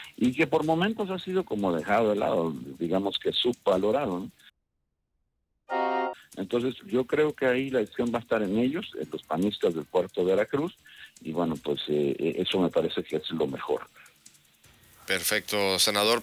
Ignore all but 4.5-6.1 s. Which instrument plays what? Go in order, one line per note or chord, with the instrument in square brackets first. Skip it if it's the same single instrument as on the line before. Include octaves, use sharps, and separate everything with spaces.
[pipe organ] C4 G4 F5 [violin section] F#4 D#5 A#5